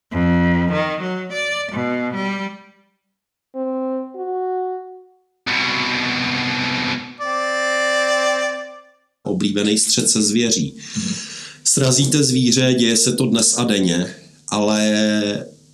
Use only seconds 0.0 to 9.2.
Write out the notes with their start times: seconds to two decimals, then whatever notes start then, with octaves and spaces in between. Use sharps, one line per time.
0.12 F2
0.72 D#3
1.02 F#3
1.33 D5
1.72 B2
2.15 G3
3.56 C4
4.16 F#4
5.47 C2 B2
7.20 C4 D5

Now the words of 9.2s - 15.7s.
oblíbený střed se zvěří. Srazíte zvíře, děje se to dnes a denně, ale